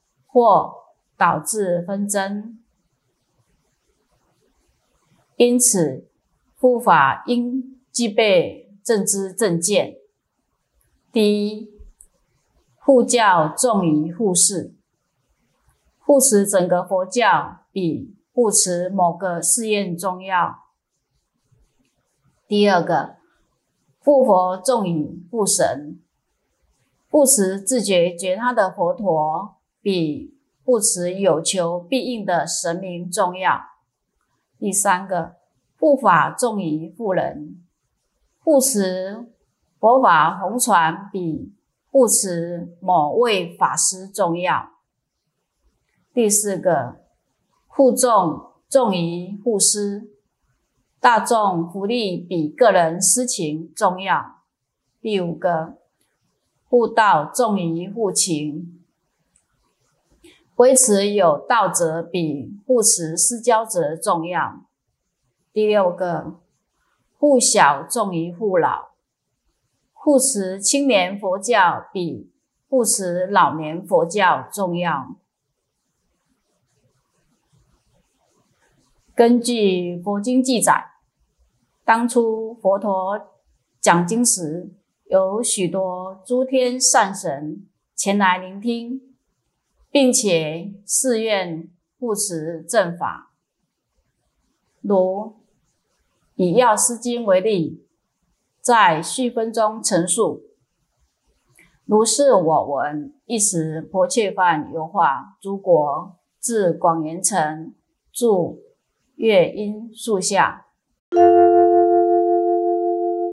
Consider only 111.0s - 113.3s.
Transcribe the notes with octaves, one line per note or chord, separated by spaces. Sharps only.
F4 A4 F5